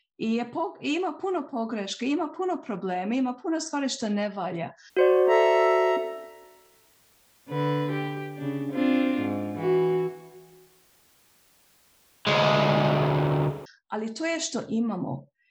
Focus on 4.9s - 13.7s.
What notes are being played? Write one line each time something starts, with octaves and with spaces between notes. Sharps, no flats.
F#4 C5 D5
A4 E5 A#5
D3 B4
G4
C#3 D4
C4 D4 F4
G#2
E3 F#4
D2 G#3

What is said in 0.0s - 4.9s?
I je ima puno pogreške, ima puno problema, ima puno stvari što ne valja,